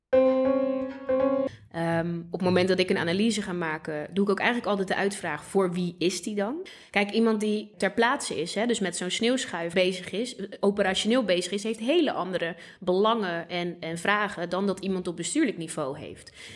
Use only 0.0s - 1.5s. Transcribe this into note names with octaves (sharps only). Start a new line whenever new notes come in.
C4
C#4
C4
C#4